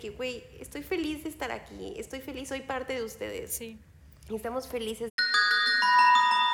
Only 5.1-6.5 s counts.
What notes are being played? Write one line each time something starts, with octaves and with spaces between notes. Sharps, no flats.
F#6 A#6
D#6 G#6
F#6 A#6
F#6 A#6
B5 A#6
A#5
D#6
A#5